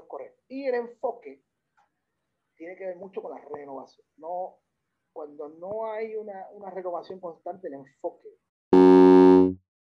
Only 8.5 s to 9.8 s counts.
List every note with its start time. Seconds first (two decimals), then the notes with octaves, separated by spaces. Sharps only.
8.73 F#2